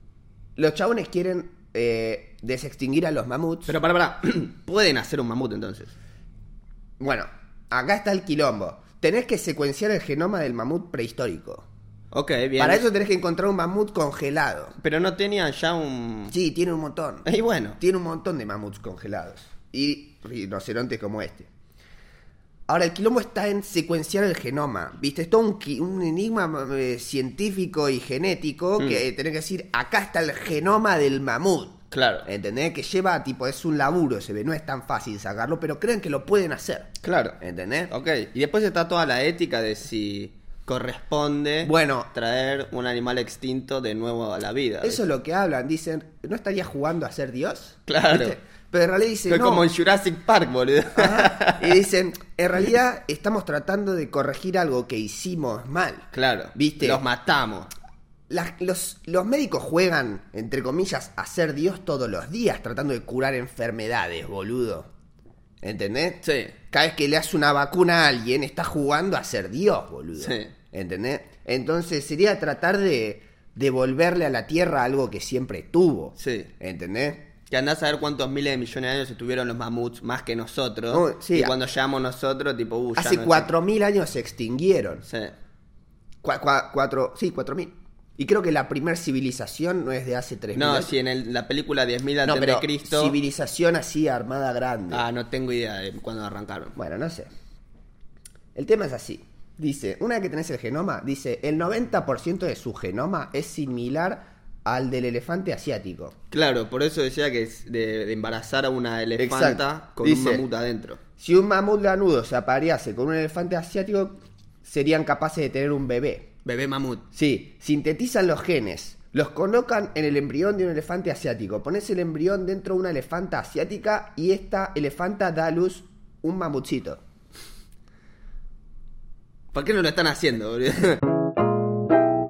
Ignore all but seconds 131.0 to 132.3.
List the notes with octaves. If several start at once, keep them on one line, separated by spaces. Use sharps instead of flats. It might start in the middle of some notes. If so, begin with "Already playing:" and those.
C#3 E3
A#2 G#3 F4 D5
B1 E4 G4 G#4 D#5 G5